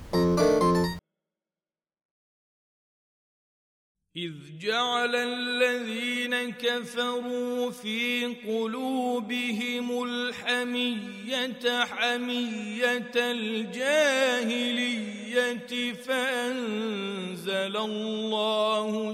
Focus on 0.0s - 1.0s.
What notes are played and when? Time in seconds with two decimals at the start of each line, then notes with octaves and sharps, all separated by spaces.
0.13 F2 A#5
0.37 D#3 A3 D4 D6
0.61 F2 C6
0.75 A5
0.84 A#5